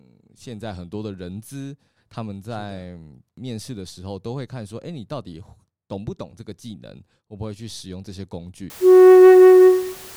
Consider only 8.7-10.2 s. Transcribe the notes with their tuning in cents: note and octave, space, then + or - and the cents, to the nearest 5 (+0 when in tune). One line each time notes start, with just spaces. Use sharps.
F#4 +0